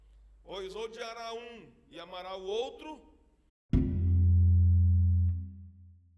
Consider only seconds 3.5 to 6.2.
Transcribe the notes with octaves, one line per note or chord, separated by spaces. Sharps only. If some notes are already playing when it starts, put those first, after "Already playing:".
F2 G3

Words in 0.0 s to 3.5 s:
pois odiará um e amará o outro,